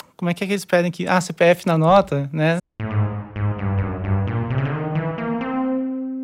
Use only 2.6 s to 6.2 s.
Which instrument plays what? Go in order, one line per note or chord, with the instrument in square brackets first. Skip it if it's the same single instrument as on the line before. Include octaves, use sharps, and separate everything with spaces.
[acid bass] A2
G#2
G#2
G2
G2
F#2
G2
A#2
C3
C#3
D3
D#3
E3
A#3
C4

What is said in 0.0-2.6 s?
Como é que, é que eles pedem aqui? Ah, CPF na nota, né?